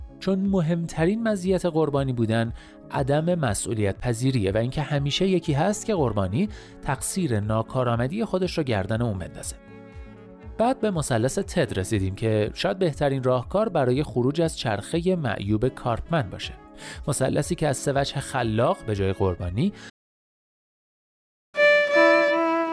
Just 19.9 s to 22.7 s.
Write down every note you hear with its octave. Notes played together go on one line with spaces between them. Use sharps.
D5
E4 D5
E4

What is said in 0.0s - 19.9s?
چون مهمترین مزیت قربانی بودن عدم مسئولیت پذیریه و اینکه همیشه یکی هست که قربانی تقصیر ناکارآمدی خودش رو گردن اون بندازه. بعد به مثلث تد رسیدیم که شاید بهترین راهکار برای خروج از چرخه معیوب کارپمن باشه. مثلثی که از سه وجه خلاق به جای قربانی